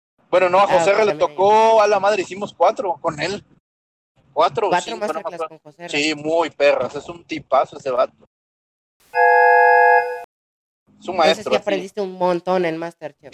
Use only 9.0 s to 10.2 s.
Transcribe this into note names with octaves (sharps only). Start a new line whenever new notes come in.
B4 F5 G#5 A5 G#6